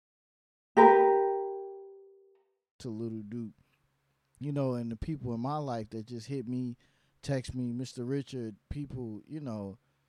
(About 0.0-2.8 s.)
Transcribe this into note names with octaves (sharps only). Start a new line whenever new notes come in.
G4 A#4 B4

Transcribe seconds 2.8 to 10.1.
to Little Duke, you know, and the people in my life that just hit me, text me, Mister Richard. People, you know,